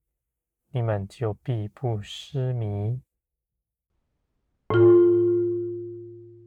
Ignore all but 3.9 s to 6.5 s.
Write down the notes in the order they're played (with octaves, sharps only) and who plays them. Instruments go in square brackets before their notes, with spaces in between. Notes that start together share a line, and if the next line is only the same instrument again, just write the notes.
[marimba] A2 F4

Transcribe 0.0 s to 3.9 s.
你们就必不失迷。